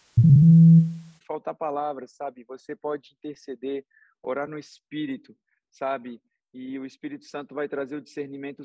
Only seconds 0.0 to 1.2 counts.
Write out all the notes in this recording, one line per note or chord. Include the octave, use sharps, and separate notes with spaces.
A#2
E3
C#3
D3
E3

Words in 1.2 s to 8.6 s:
faltar palavras, sabe? Você pode interceder, orar no Espírito, sabe? E o Espírito Santo vai trazer o discernimento